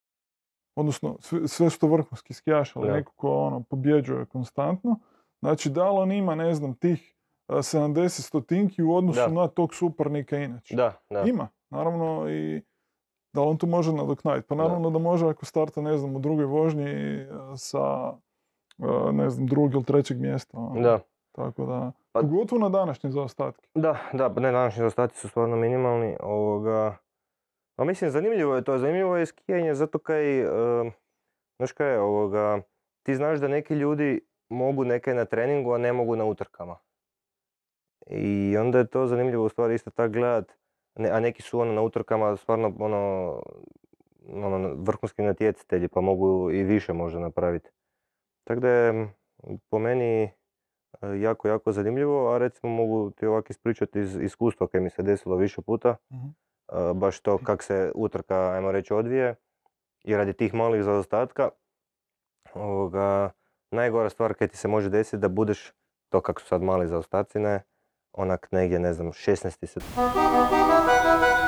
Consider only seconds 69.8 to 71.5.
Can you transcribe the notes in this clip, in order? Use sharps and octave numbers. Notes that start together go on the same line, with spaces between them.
B3
D#4 G4
B3
D#4 G4
E4
B4 F#5
E4
B4 F#5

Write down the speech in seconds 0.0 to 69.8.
Odnosno, sve, sve su to vrhunski skijaš, ali Da. neko ko ono, pobjeđuje konstantno. Znači, da li on ima, ne znam, tih uh, 70 stotinki u odnosu Da. na tog suparnika inače? Da, da. Ima, naravno i da on to može nadoknaditi? Pa naravno da može ako starta, ne znam, u drugoj vožnji e, sa, e, ne znam, drugog ili trećeg mjesta. ono. Da. Tako da, Pa- pogotovo na današnje zaostatke. Da, da, ne, današnji zaostaci su stvarno minimalni. Ovoga, pa mislim, zanimljivo je to, zanimljivo je skijanje zato kaj, e, znaš kaj je, ovoga, ti znaš da neki ljudi mogu neke na treningu, a ne mogu na utrkama. I onda je to zanimljivo u stvari isto tako gledat, a neki su ono na utrkama stvarno ono, ono vrhunski natjecatelji pa mogu i više možda napraviti. Tako da je po meni e, jako, jako zanimljivo, a recimo mogu ti ovako ispričati iz iskustva koje mi se desilo više puta, Mhm. e, baš to kak se utrka, ajmo reći, odvije i radi tih malih zaostatka, ovoga, najgora stvar kad ti se može desiti da budeš, to kako su sad mali zaostaci, ne, onak negdje, ne znam, 16.